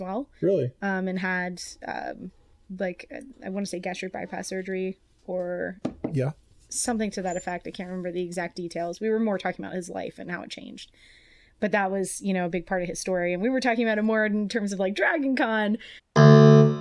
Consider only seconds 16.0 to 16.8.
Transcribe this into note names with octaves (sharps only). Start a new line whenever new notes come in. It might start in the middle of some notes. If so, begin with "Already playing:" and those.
D2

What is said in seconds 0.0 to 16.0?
well, really? um, and had um, like I want to say gastric bypass surgery or Yeah. something to that effect. I can't remember the exact details. We were more talking about his life and how it changed. But that was, you know, a big part of his story. And we were talking about it more in terms of like Dragon Con